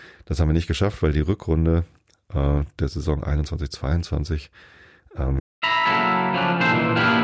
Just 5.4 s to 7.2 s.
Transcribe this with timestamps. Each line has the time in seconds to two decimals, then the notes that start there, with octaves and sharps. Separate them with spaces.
5.63 E5 A#5 B5
5.85 C#3 F#3 A#3 E4 A4
6.34 F3 C#4 D4
6.59 C2 A#2 D#3 A4 C5
6.72 A#2 E3
6.96 A#3 B3 D4 E4 G4 F5